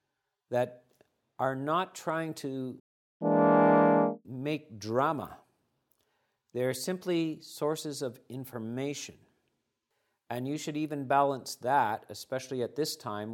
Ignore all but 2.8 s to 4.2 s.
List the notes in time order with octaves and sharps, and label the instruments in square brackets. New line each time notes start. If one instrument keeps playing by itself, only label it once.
[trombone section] E3 G#3 A#3 D4